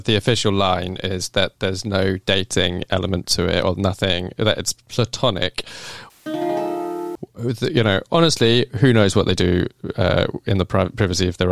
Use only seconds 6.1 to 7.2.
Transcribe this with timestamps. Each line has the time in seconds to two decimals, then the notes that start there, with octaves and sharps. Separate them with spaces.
6.26 D#4
6.34 F3
6.41 F4
6.49 G#3
6.57 A4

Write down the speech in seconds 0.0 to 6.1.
The official line is that there's no dating element to it, or nothing. That it's platonic.